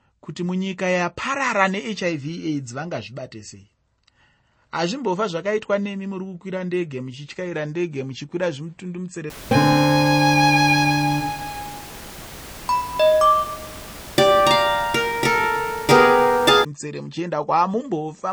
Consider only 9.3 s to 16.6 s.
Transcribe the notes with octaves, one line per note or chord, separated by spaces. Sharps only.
D3 C4 G#5
B5
D#5
D6
G4 D5
F5 A#5
A#4
A4 A#4
B3 G4 G#4 A#4
G#4 F5 A5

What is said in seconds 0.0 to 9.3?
kuti munyika yaparara nehiv aids vangazvibate sei hazvimbofa zvakaitwa nemi muri kukwira ndege muchityaira ndege muchikwira zvimutundumutsere